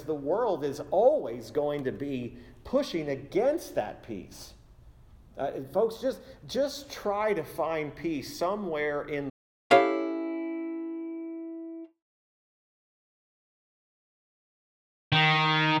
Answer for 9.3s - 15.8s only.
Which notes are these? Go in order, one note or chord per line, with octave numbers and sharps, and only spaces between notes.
C#4 E4 G4 A4 C#5 F5
D#3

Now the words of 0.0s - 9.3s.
the world is always going to be pushing against that peace. Uh, folks, just, just try to find peace somewhere in